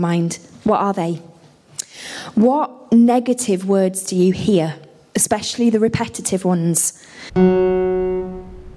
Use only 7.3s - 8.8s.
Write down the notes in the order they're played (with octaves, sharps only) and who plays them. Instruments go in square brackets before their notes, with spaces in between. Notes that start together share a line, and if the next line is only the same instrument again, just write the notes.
[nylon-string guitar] F#3